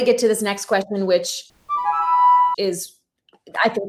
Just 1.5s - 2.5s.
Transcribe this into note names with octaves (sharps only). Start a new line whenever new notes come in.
D6
B5
G#5
E6
B5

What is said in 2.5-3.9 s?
is, I think,